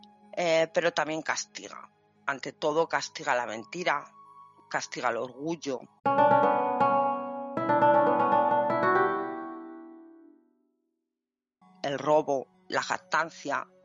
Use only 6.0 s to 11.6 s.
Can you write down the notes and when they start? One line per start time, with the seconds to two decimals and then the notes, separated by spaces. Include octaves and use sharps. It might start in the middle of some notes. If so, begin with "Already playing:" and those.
6.06 C#4
6.18 D4
6.31 C#4
6.43 B3
6.80 C#4
7.57 E4
7.69 D4
7.82 D4
7.94 C#4
8.06 B3
8.19 C#4
8.32 D4
8.51 D4
8.70 E4
8.83 F#4
8.95 G4